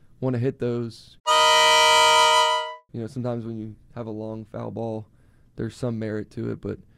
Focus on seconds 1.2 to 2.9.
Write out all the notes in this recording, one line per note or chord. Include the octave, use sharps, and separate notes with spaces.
A#4 D#5 B5